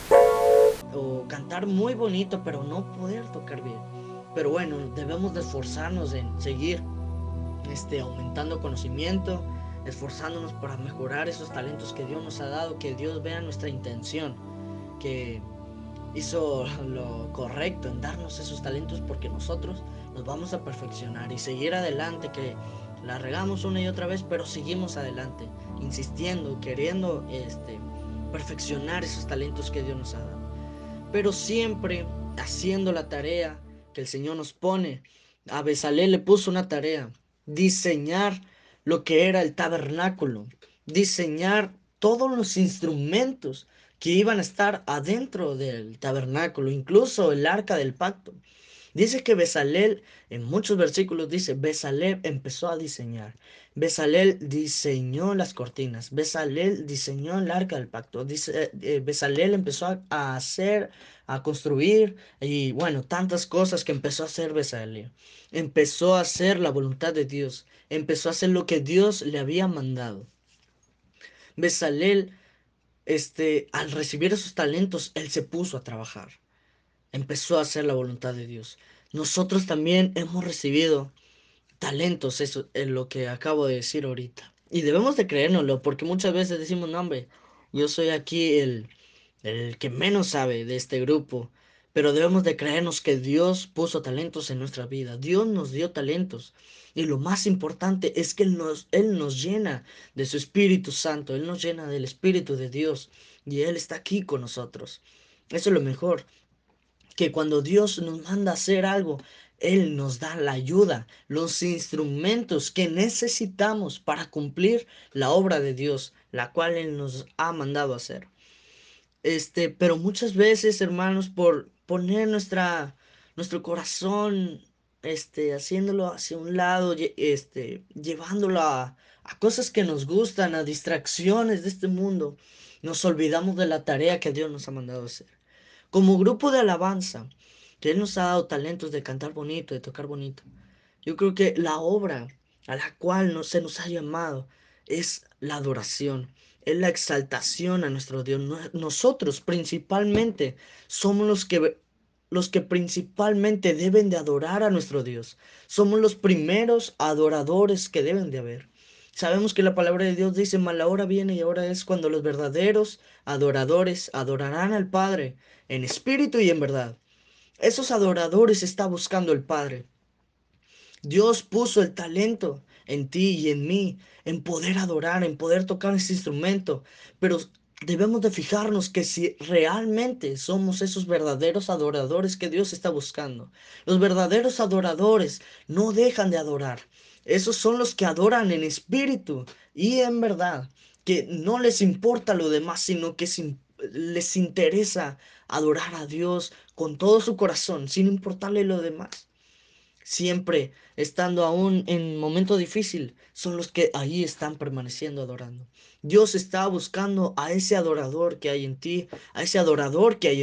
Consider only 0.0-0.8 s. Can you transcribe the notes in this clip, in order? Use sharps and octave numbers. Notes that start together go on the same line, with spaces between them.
A4 B4 C#5 F5